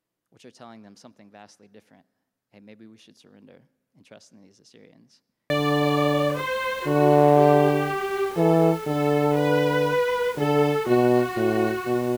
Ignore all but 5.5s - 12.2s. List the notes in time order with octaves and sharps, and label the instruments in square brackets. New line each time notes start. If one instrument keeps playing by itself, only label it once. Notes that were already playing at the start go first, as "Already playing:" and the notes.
Already playing: [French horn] D3 [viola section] D5
[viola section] C5
[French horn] D3 [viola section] F#4
[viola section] G4
[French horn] E3 [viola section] A4
[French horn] D3 [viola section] A4
[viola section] B4
[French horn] D3 [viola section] A4
[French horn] B2 [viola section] F#4
[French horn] A2
B2